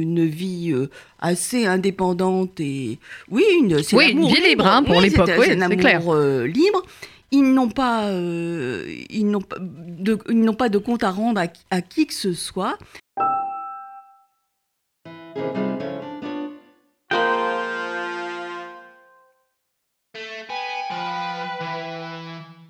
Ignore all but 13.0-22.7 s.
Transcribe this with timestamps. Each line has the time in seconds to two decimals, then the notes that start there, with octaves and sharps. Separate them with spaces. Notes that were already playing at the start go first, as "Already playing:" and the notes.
13.17 G5 E6
15.05 E3
15.36 C3 D#3 E3 A#3 C#4 G#4
15.54 C3 G3 B3 D#4 F4 G#4
15.80 C#3 F3 C#4 E4 A4 C#5
16.02 D4
16.22 B3 D4 F4 C#5
17.11 F3 G#3 A#3 F4 C5 G5 B5
20.15 A3
20.50 B3 G5 G#5
20.91 F3 B4
21.61 E3